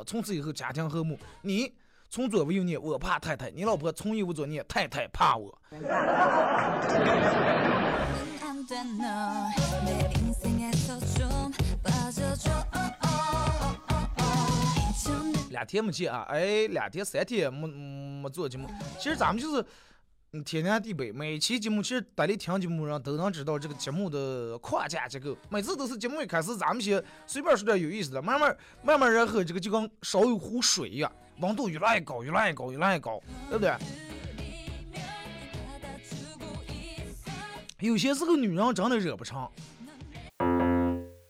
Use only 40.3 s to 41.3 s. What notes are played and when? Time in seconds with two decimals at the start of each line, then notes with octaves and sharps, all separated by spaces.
40.40 F2
40.60 F2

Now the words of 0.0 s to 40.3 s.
从此以后家庭和睦。你从左为右念，我怕太太；你老婆从右为左念，太太怕我。两天没见啊，哎，两天三天没没做节目。其实咱们就是天南地北，每期节目其实大家听节目人都能知道这个节目的框架结构。每次都是节目一开始，咱们先随便说点有意思的，慢慢慢慢，然后这个就跟烧一壶水一样，温度越来越高，越来越高，越来越高，对不对？有些时候女人真的惹不成。